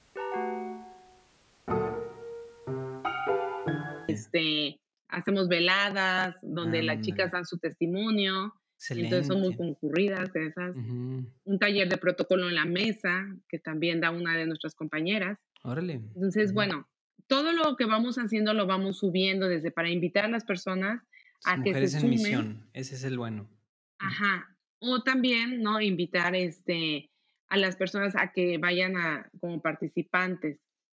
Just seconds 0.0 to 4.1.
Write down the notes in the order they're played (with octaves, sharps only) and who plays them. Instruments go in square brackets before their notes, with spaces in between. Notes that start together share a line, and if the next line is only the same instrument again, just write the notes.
[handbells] G4 B4 A5 A#5
A3 F#4 F#5
[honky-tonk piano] D2 A#2 F#3 A4 D#6
A#4
C3
F#5 G5 D#6 F6 C#7 F7
G4 G#4 B4 F5 A5
D3 E3 G#6